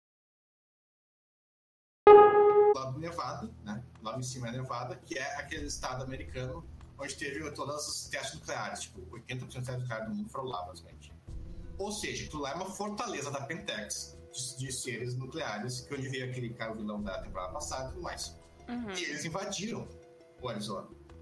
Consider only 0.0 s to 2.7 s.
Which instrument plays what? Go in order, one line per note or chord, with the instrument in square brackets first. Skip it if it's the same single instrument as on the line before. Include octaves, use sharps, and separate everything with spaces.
[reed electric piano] G#4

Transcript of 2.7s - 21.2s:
lado do Nevada, né? Lá em cima é Nevada, que é aquele estado americano onde teve todos os testes nucleares. Tipo, 80% dos testes nucleares do mundo foram lá, basicamente. Ou seja, aquilo lá é uma fortaleza da Pentex de, de seres nucleares, que é onde veio aquele cara o vilão da temporada passada e tudo mais. Uhum. E eles invadiram o Arizona.